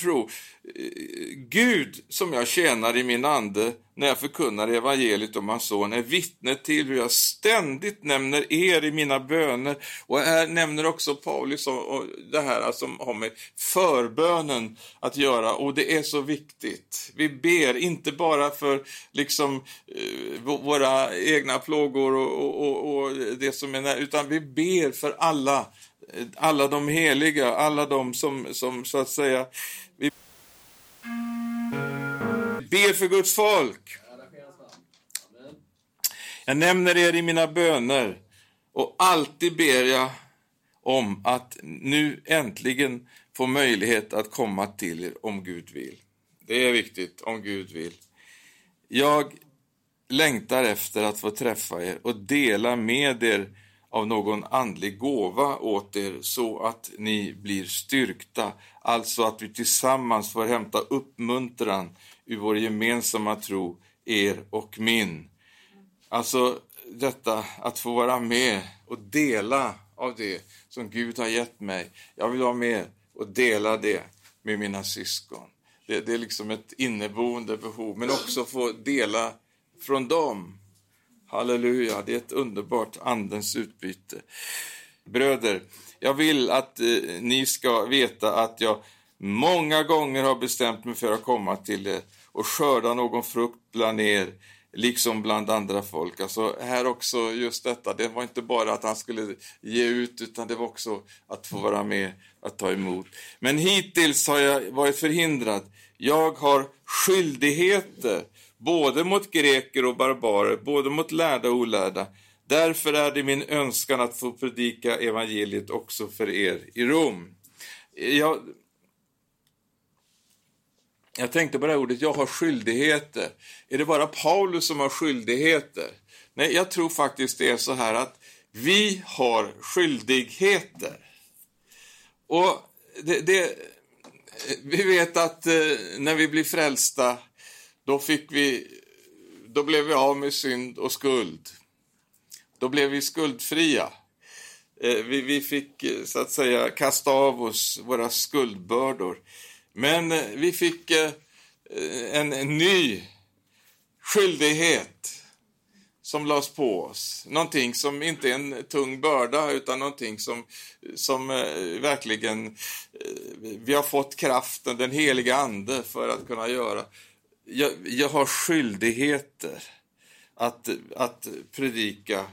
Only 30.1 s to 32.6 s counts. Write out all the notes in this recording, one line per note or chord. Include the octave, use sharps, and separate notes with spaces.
A#3
C#3 A#4
A2 G#3 A#3 A#4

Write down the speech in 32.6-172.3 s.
ber för Guds folk. Jag nämner er i mina böner och alltid ber jag om att nu äntligen få möjlighet att komma till er om Gud vill. Det är viktigt, om Gud vill. Jag längtar efter att få träffa er och dela med er av någon andlig gåva åt er så att ni blir styrkta, alltså att vi tillsammans får hämta uppmuntran ur vår gemensamma tro, er och min. Alltså detta att få vara med och dela av det som Gud har gett mig. Jag vill vara med och dela det med mina syskon. Det, det är liksom ett inneboende behov, men också få dela från dem Halleluja, det är ett underbart andens utbyte. Bröder, jag vill att eh, ni ska veta att jag många gånger har bestämt mig för att komma till er och skörda någon frukt bland er, liksom bland andra folk. Alltså här också just detta, det var inte bara att han skulle ge ut, utan det var också att få vara med, att ta emot. Men hittills har jag varit förhindrad. Jag har skyldigheter både mot greker och barbarer, både mot lärda och olärda. Därför är det min önskan att få predika evangeliet också för er i Rom. Jag, jag tänkte på det här ordet, jag har skyldigheter. Är det bara Paulus som har skyldigheter? Nej, jag tror faktiskt det är så här att vi har skyldigheter. Och det, det, vi vet att eh, när vi blir frälsta då fick vi, då blev vi av med synd och skuld. Då blev vi skuldfria. Eh, vi, vi fick eh, så att säga kasta av oss våra skuldbördor. Men eh, vi fick en, en ny skyldighet som lades på oss. Någonting som inte är en tung börda utan någonting som, som verkligen vi har fått kraften, den heliga ande för att kunna göra jag, jag har skyldigheter att, att predika